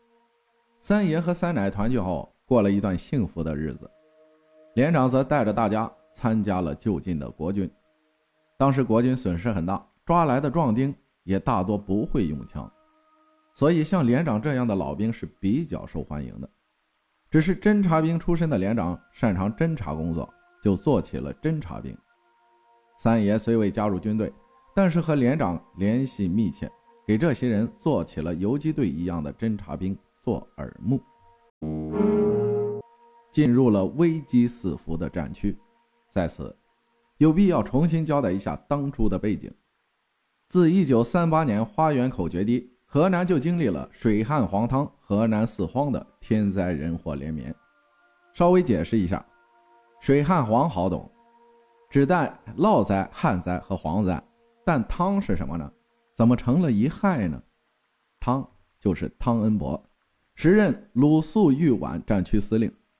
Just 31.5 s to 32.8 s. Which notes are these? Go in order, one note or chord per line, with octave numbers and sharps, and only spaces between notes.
D#2
D#3 G3 A3 G#4
A#2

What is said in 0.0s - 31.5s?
三爷和三奶团聚后，过了一段幸福的日子。连长则带着大家参加了就近的国军。当时国军损失很大，抓来的壮丁也大多不会用枪，所以像连长这样的老兵是比较受欢迎的。只是侦察兵出身的连长擅长侦察工作，就做起了侦察兵。三爷虽未加入军队。但是和连长联系密切，给这些人做起了游击队一样的侦察兵做耳目，